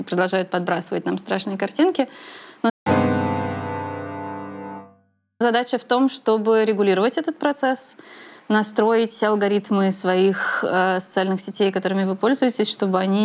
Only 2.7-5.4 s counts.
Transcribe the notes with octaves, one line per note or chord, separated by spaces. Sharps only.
G2 C3 D#3 G#3 B3 C4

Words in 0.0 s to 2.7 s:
продолжают подбрасывать нам страшные картинки. Но